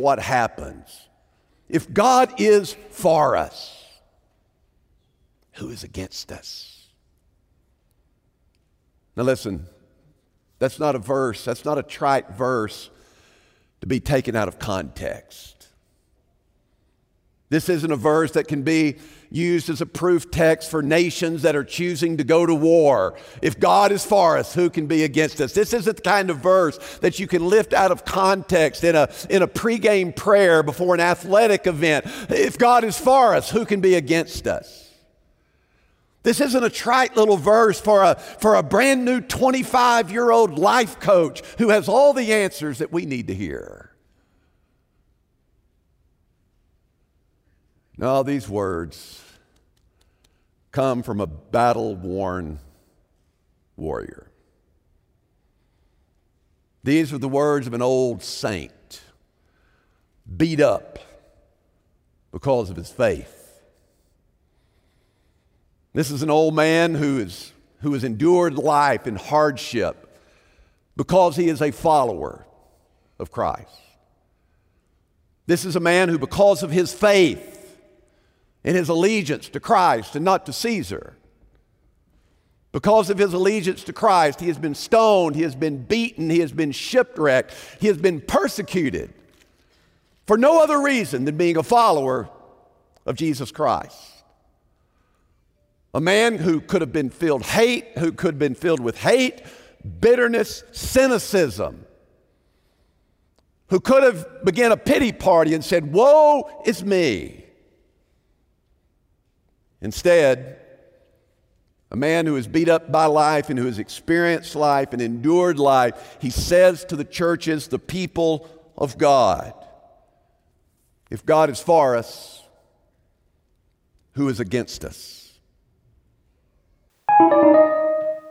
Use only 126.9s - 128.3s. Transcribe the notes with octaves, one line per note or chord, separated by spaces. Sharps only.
G#5
E4
D5
D#4
D#5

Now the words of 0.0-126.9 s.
what happens. If God is for us, who is against us? Now, listen, that's not a verse, that's not a trite verse to be taken out of context. This isn't a verse that can be used as a proof text for nations that are choosing to go to war. If God is for us, who can be against us? This isn't the kind of verse that you can lift out of context in a, in a pregame prayer before an athletic event. If God is for us, who can be against us? This isn't a trite little verse for a, for a brand new 25 year old life coach who has all the answers that we need to hear. No, these words come from a battle worn warrior. These are the words of an old saint, beat up because of his faith. This is an old man who, is, who has endured life in hardship because he is a follower of Christ. This is a man who, because of his faith and his allegiance to Christ and not to Caesar, because of his allegiance to Christ, he has been stoned, he has been beaten, he has been shipwrecked, he has been persecuted for no other reason than being a follower of Jesus Christ. A man who could have been filled hate, who could have been filled with hate, bitterness, cynicism, who could have began a pity party and said, "Woe is me." Instead, a man who is beat up by life and who has experienced life and endured life, he says to the churches, the people of God, if God is for us, who is against us?